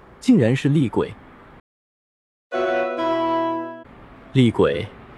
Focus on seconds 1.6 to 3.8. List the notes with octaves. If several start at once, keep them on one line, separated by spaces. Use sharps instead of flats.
B3 F4 F#4 B4 C#5 E5
B2 E4 B5